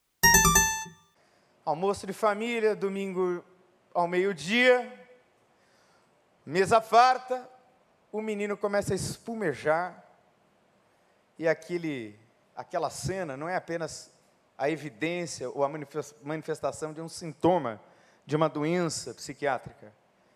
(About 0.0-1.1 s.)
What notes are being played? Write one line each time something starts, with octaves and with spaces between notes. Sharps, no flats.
A#5
A5
D6
A5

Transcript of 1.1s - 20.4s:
Almoço de família, domingo ao meio-dia, mesa farta, o menino começa a espumejar, e aquele, aquela cena não é apenas a evidência ou a manifestação de um sintoma de uma doença psiquiátrica